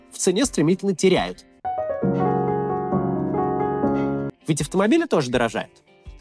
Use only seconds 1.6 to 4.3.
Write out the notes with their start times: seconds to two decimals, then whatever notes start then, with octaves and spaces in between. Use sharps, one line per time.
1.65 F#5
1.78 D#5
1.89 C#5
2.02 C#2 C#3 F#3 A#4
2.20 F#4
2.25 G#4
2.48 G#4
2.69 F#4
2.92 C#2 C#3 F#3 F#4
3.15 D#4
3.34 G#4
3.38 F#4
3.60 G#4
3.83 C#2 C#3 G#3 C#4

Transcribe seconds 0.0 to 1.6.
в цене стремительно теряют.